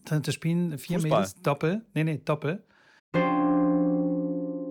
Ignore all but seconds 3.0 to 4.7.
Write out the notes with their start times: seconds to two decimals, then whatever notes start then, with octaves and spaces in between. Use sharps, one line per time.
3.14 F3 C#4 D4 F#4 G4 C5